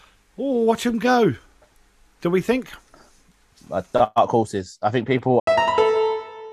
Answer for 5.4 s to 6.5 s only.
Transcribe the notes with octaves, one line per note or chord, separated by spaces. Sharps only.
E5
A#5
B5
A4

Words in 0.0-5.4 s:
oh, watch him go. Do we think? Uh, dark horses. I think people.